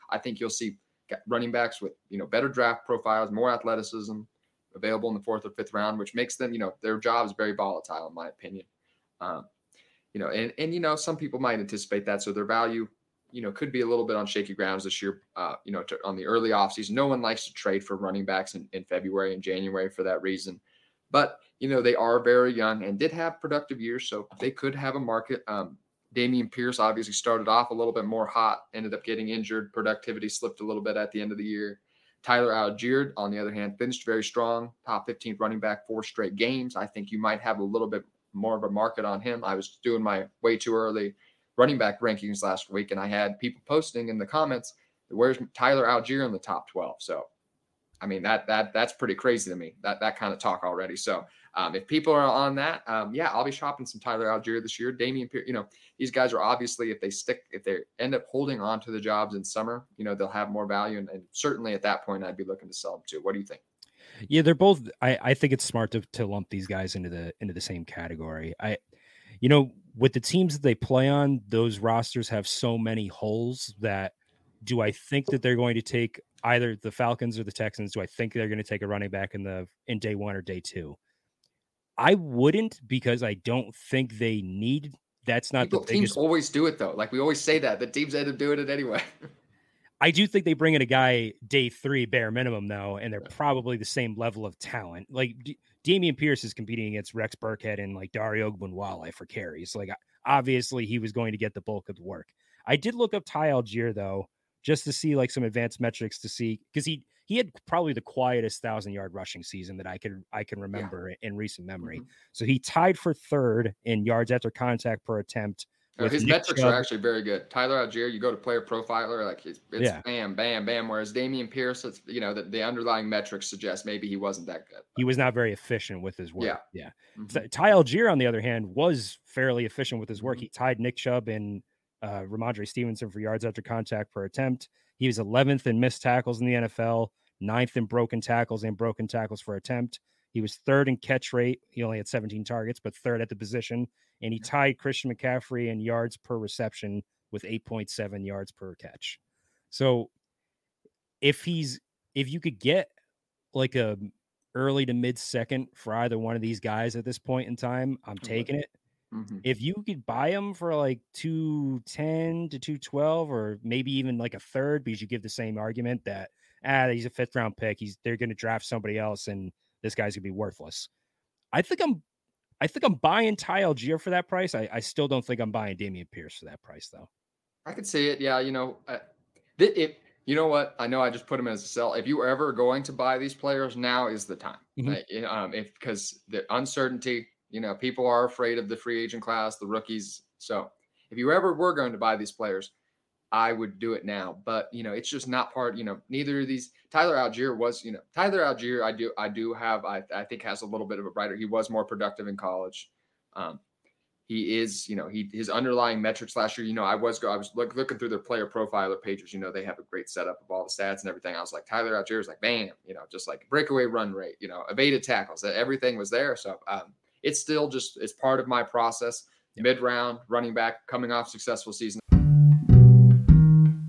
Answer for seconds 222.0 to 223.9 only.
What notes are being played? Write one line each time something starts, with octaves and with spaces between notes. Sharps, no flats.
D3
B2 G3
D#3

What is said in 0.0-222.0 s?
I think you'll see running backs with, you know, better draft profiles, more athleticism available in the fourth or fifth round, which makes them, you know, their job is very volatile, in my opinion. Um, you know, and, and, you know, some people might anticipate that. So their value you know, could be a little bit on shaky grounds this year, uh, you know, to, on the early offseason. No one likes to trade for running backs in, in February and January for that reason. But, you know, they are very young and did have productive years, so they could have a market. Um, Dameon Pierce obviously started off a little bit more hot, ended up getting injured. Productivity slipped a little bit at the end of the year. Tyler Allgeier, on the other hand, finished very strong, top 15 running back, four straight games. I think you might have a little bit more of a market on him. I was doing my way too early running back rankings last week, and I had people posting in the comments, "Where's Tyler Allgeier in the top 12?" So, I mean that that that's pretty crazy to me. That that kind of talk already. So, um, if people are on that, um, yeah, I'll be shopping some Tyler Allgeier this year. Dameon, you know, these guys are obviously if they stick, if they end up holding on to the jobs in summer, you know, they'll have more value, and, and certainly at that point, I'd be looking to sell them too. What do you think? Yeah, they're both. I, I think it's smart to, to lump these guys into the into the same category. I, you know, with the teams that they play on, those rosters have so many holes that do I think that they're going to take either the Falcons or the Texans? Do I think they're going to take a running back in the in day one or day two? I wouldn't because I don't think they need. That's not People, the teams always do it though. Like we always say that the teams end up doing it anyway. I do think they bring in a guy day three bare minimum though, and they're probably the same level of talent. Like D- Dameon Pierce is competing against Rex Burkhead and like Dare Ogunbowale for carries. Like obviously he was going to get the bulk of the work. I did look up Ty Allgeier though, just to see like some advanced metrics to see because he he had probably the quietest thousand yard rushing season that I can I can remember yeah. in recent memory. Mm-hmm. So he tied for third in yards after contact per attempt his Nick metrics Chubb. are actually very good. Tyler Allgeier, you go to player profiler, like it's, it's yeah. bam, bam, bam. Whereas Dameon Pierce, it's you know the, the underlying metrics suggest maybe he wasn't that good. He was not very efficient with his work. Yeah, yeah. Mm-hmm. Ty Allgeier, on the other hand, was fairly efficient with his work. Mm-hmm. He tied Nick Chubb and uh, Rhamondre Stevenson for yards after contact per attempt. He was 11th in missed tackles in the NFL, ninth in broken tackles and broken tackles for attempt. He was third in catch rate. He only had 17 targets, but third at the position. And he tied Christian McCaffrey in yards per reception with 8.7 yards per catch. So if he's if you could get like a early to mid second for either one of these guys at this point in time, I'm taking it. Mm-hmm. If you could buy him for like 210 to 212 or maybe even like a third because you give the same argument that ah he's a fifth round pick, he's they're going to draft somebody else and this guy's gonna be worthless. I think I'm I think I'm buying Ty Allgeier for that price. I, I still don't think I'm buying Dameon Pierce for that price though. I could see it. Yeah, you know, uh, if you know what, I know I just put him as a sell. If you are ever going to buy these players, now is the time. Mm-hmm. um, if because the uncertainty, you know, people are afraid of the free agent class, the rookies. So if you ever were going to buy these players, I would do it now. But you know, it's just not part. You know, neither of these. Tyler Allgeier was. You know, Tyler Allgeier. I do. I do have. I, I think has a little bit of a brighter. He was more productive in college. Um, he is. You know, he his underlying metrics last year. You know, I was. I was look, looking through their player profiler pages. You know, they have a great setup of all the stats and everything. I was like, Tyler Allgeier is like, bam. You know, just like breakaway run rate. You know, evaded tackles. Everything was there. So um, it's still just it's part of my process. Yep. Mid round running back coming off successful season.